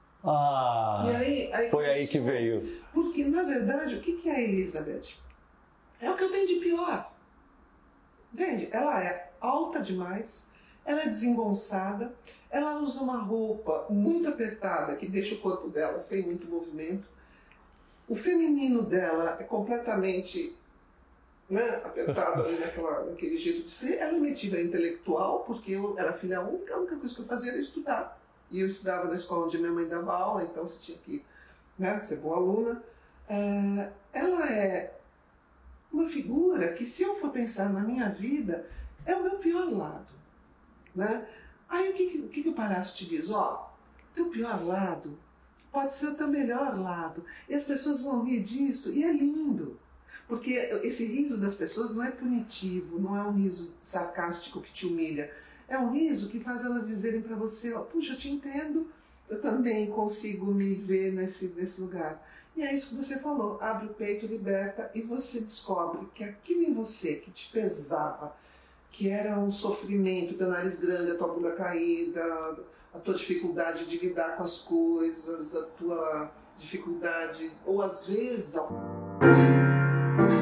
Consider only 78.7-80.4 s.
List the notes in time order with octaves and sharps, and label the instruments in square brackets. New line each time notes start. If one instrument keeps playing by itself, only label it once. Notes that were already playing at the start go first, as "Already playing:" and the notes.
Already playing: [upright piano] G2 F3 A#3
C#3 F3 C4 F4 A#4
E3 G3 A#3